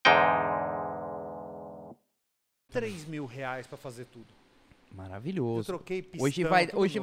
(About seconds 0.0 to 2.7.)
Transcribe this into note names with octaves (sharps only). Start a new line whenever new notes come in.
E2 G#2 D3 G#3 D#4 G5